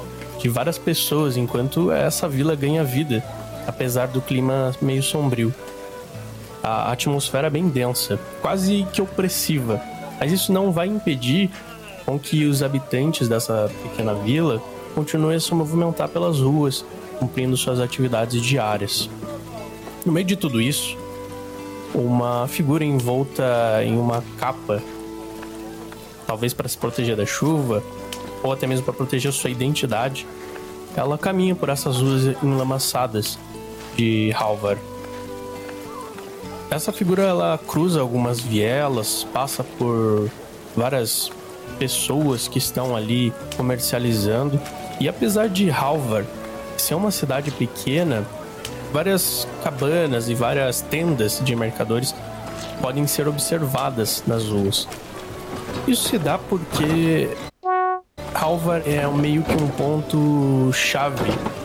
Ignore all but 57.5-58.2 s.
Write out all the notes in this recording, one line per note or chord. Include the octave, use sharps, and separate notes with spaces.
F#4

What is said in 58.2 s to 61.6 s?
Halvar é meio que um ponto chave